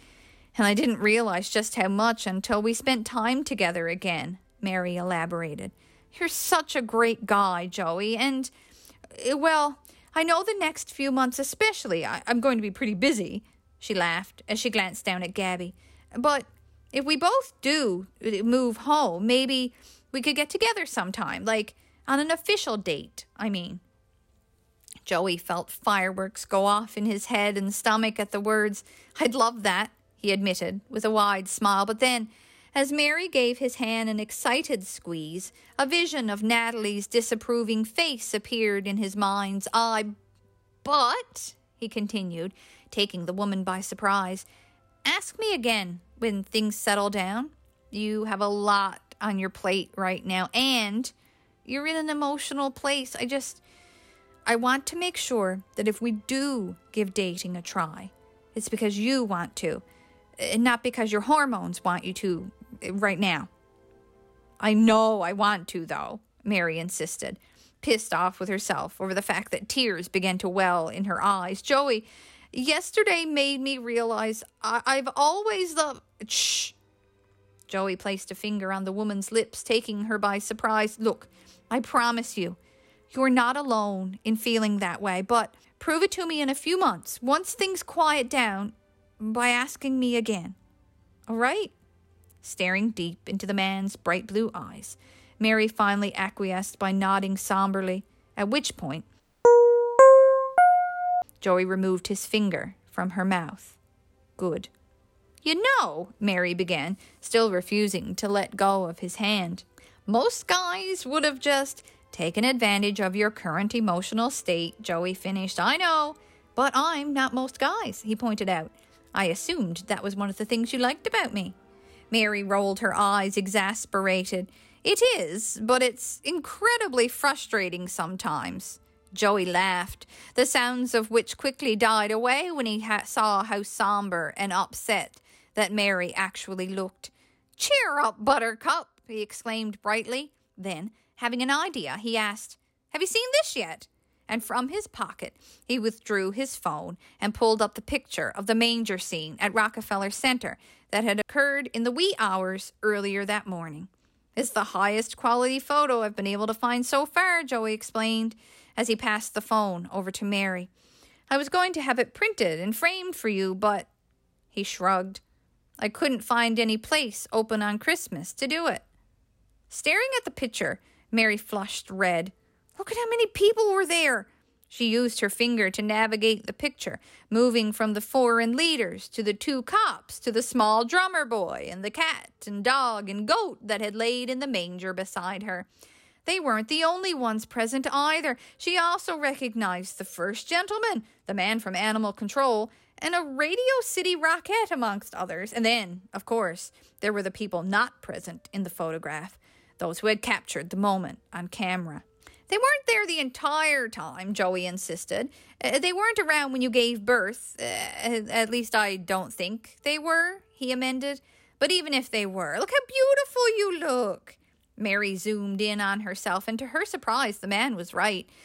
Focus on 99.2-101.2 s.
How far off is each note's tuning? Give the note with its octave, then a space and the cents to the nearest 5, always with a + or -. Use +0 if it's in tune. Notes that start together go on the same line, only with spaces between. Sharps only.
A#4 +40
C5 +30
F5 +45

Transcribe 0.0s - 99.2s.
And I didn't realize just how much until we spent time together again, Mary elaborated. You're such a great guy, Joey, and uh, well, I know the next few months, especially, I- am going to be pretty busy. She laughed as she glanced down at Gabby. But if we both do uh, move home, maybe we could get together sometime, like on an official date, I mean. Joey felt fireworks go off in his head and stomach at the words. I'd love that, he admitted, with a wide smile, but then as Mary gave his hand an excited squeeze, a vision of Natalie's disapproving face appeared in his mind's eye. But, he continued, taking the woman by surprise, ask me again when things settle down. You have a lot on your plate right now, and you're in an emotional place. I just. I want to make sure that if we do give dating a try, it's because you want to, and not because your hormones want you to right now. I know I want to, though, Mary insisted, pissed off with herself over the fact that tears began to well in her eyes. Joey, yesterday made me realize I- have always loved. Shh. Joey placed a finger on the woman's lips, taking her by surprise. Look, I promise you, you're not alone in feeling that way, but prove it to me in a few months, once things quiet down, by asking me again. All right? Staring deep into the man's bright blue eyes, Mary finally acquiesced by nodding somberly, at which point